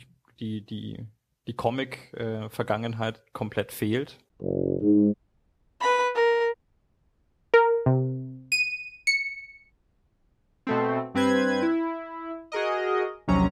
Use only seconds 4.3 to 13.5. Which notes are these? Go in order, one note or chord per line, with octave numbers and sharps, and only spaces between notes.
F#1
G#2
B4 B5
A#4
A#4
C3
D#7
C#7
B2 A3 C4
G2 C4 B4 G#6
E4
F#4 G#4 A#4 D#5
A#1 D#2 C3 F#3 C#4 A#5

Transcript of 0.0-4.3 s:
die, die, die Comic-Vergangenheit äh, komplett fehlt.